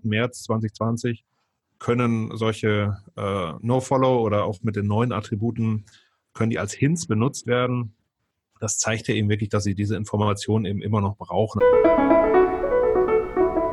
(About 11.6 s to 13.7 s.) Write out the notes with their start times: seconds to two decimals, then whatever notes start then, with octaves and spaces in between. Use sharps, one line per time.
11.61 B4
11.73 A4
11.84 E4
11.98 C#4
12.10 E4
12.24 A4
12.34 F#4
12.63 C#5
12.71 B4
12.83 A4
12.95 F#4
13.08 A4
13.37 F#4
13.40 E4
13.56 E4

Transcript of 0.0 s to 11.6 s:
März 2020 können solche äh, No-Follow oder auch mit den neuen Attributen, können die als Hints benutzt werden. Das zeigt ja eben wirklich, dass Sie diese Informationen eben immer noch brauchen.